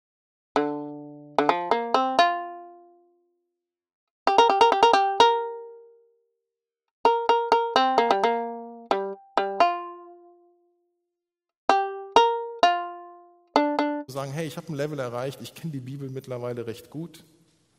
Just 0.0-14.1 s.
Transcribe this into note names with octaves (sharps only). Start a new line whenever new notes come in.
D3
D3
F3
A#3
C4
F4
G4
A#4
G4
A#4
G4
A#4
G4
A#4
A#4
A#4
A#4
C4
A#3
G3
A#3
G3
G3
F4
G4
A#4
F4
D4
D4